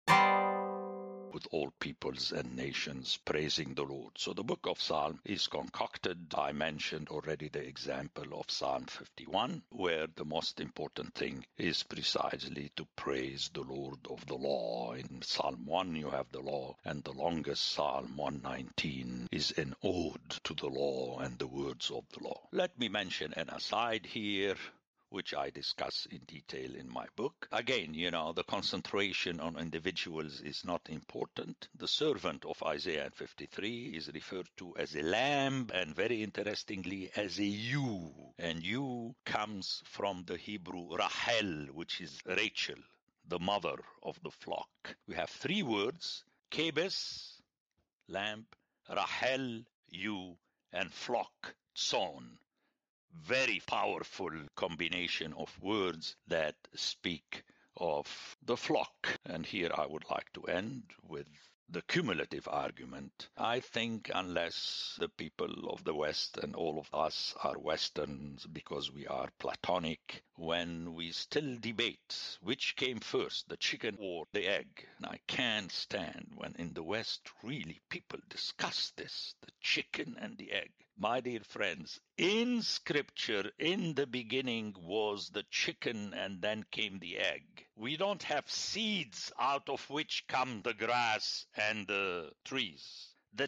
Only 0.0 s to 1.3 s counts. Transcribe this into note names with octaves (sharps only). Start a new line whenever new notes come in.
G3 B3 C5 D5 D#5 A5